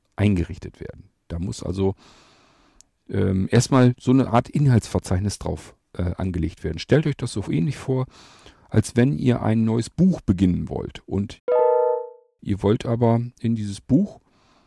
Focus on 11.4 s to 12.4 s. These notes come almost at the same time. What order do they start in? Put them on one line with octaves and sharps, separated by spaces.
B4 D#5 A5 A#4